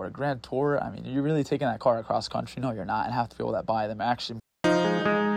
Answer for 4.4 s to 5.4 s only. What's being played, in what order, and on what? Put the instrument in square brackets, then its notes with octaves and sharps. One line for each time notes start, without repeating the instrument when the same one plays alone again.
[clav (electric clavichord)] F3 [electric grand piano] D#4
[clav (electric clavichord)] G#3
G#3